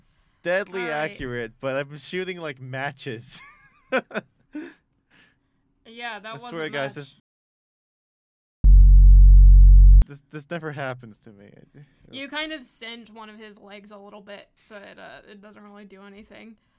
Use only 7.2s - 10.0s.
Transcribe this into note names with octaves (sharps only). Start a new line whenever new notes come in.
F#1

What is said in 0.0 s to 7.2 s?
Deadly All right. accurate, but I'm shooting like matches. Yeah, that I wasn't swear, guys, much.